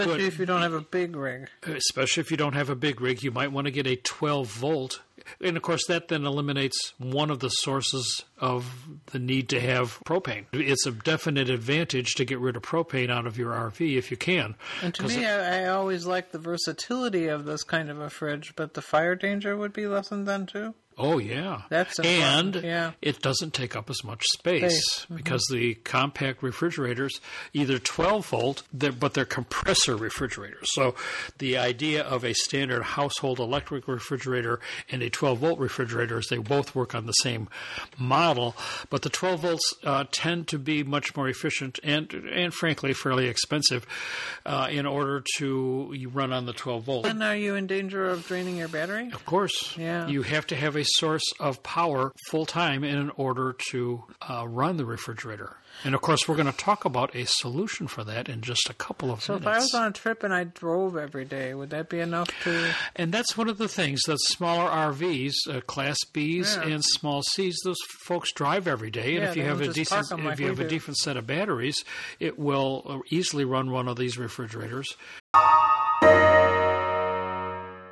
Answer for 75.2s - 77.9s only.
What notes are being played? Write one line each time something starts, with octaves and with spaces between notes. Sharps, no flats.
A5 A#5 C#6 D#6
F#2 D#5 A#6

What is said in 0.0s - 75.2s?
Especially good. if you don't have a big rig. Especially if you don't have a big rig, you might want to get a 12 volt. And of course, that then eliminates one of the sources of the need to have propane. It's a definite advantage to get rid of propane out of your RV if you can. And to me, I, I always like the versatility of this kind of a fridge, but the fire danger would be lessened then too. Oh yeah, That's and yeah. it doesn't take up as much space, Space, mhm. because the compact refrigerators either 12 volt, they're, but they're compressor refrigerators. So the idea of a standard household electric refrigerator and a 12 volt refrigerator is they both work on the same model, but the 12 volts uh, tend to be much more efficient and and frankly fairly expensive uh, in order to run on the 12 volt. And are you in danger of draining your battery? Of course. Yeah. You have to have a source of power full time in order to uh, run the refrigerator. And of course, we're going to talk about a solution for that in just a couple of minutes. So if. I was on a trip and I drove every day, would that be enough to? and that's one of the things that smaller RVs, uh, Class Bs Yeah. and small Cs, those folks drive every day. And Yeah, if you have a decent, if like you have a do. decent set of batteries, it will uh, easily run one of these refrigerators.